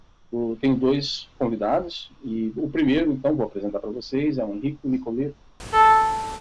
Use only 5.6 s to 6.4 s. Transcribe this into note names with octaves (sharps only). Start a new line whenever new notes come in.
A4